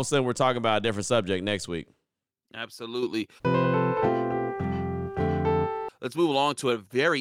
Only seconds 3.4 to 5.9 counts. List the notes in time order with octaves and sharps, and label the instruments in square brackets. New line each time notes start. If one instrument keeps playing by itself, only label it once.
[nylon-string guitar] C3 F3 C4 [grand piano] B4
[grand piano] C5
B4
A4
A4
[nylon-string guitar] B2 A3 C4 F4 [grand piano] G4
[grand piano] G4
[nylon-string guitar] F2 C3 G3 [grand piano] G4
[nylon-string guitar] F2 D3 A3 [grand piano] G4
[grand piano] A4